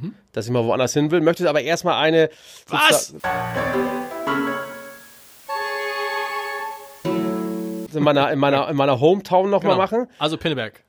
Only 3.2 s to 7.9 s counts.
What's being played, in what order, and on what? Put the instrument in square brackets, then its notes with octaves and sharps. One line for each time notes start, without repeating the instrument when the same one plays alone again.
[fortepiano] A#1 C#5 F#5 A5
D#2 C4 C#5 D5
B3 G4 C5
E4
C#3 A#3 B5 C#6 E6 F6
C#5
[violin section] G#4 C#6 [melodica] C#5 A5
[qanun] F#3 A3 E4